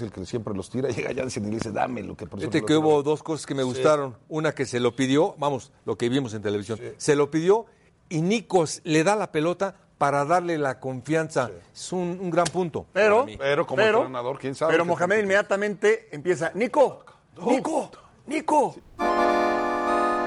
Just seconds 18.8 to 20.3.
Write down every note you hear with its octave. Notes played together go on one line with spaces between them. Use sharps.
G#3 B3 D4 F4 D6
C6
D6
D6
D6
D#6